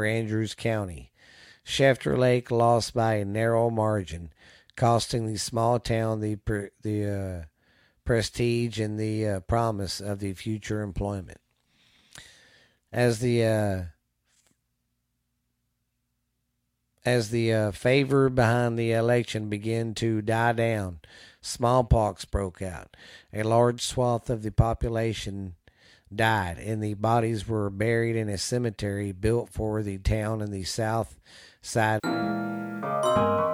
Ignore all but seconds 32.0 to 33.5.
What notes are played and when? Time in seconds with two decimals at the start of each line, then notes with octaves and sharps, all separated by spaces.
32.04 A#2 E3 A#4 F5 A5 F6
32.22 G#3
32.83 C#3 A#3 D#5 D6
33.03 B2 C4 D#4 C6 E6
33.16 G2 G#3 B3 G4 A#4 G#5
33.38 E3 B4 B5 C#6